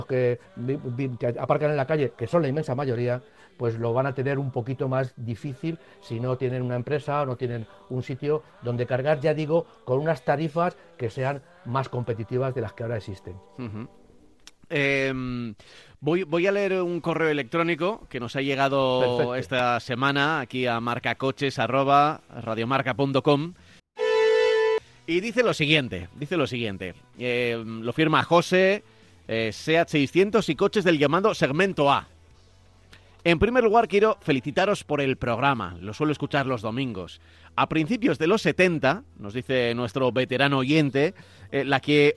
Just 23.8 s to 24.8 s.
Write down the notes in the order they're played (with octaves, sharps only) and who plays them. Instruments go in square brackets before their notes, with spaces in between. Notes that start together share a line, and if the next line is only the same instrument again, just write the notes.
[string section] A4 B4